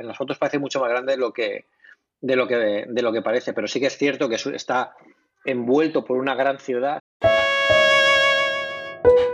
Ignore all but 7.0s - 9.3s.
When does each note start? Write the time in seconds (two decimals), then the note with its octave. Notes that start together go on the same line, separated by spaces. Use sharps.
7.24 C#5 E5
7.70 D#5
9.05 B4